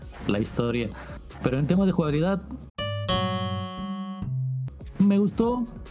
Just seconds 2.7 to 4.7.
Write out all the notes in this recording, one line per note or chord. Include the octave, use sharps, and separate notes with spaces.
G#2 D5
G2 A#2 F#3
G3
C3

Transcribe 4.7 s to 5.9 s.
me gustó.